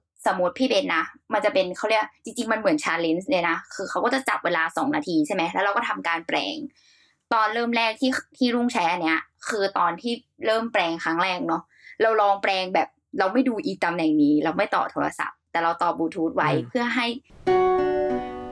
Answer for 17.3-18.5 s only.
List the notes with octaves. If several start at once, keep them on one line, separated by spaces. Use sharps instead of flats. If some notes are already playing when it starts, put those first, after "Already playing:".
F#3 F#4
D4
B3